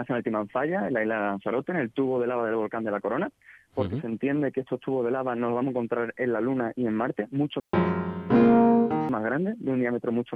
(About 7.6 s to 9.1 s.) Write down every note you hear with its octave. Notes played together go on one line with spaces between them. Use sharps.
F#2 F3 G#3
C#3 G#3 A#3 C4 F4
D#3 A#3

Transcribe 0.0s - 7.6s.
Nacional Timanfaya, en la isla de Lanzarote, en el tubo de lava del volcán de la Corona, porque se entiende que estos tubos de lava nos los vamos a encontrar en la Luna y en Marte, mucho